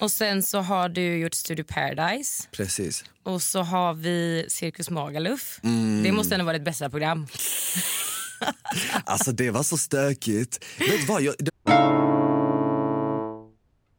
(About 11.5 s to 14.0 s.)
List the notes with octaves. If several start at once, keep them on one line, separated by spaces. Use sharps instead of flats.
A2 C#3 D4 D#4 F5 C#6 E6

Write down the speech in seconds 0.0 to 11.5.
Och sen så har du gjort Studio Paradise. precis. Och så har vi Cirkus Magaluf. Mm. Det måste ändå vara ditt bästa program. Alltså det var så stökigt. Vet vad, jag, det